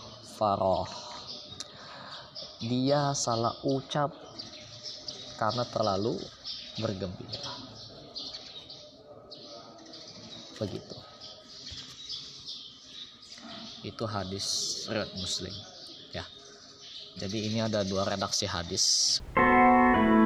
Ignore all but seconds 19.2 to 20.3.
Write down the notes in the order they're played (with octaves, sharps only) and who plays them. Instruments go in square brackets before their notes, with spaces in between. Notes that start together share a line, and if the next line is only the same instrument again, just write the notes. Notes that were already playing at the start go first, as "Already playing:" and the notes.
[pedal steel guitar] B3 F#4 A4 C5
A3 E4 B4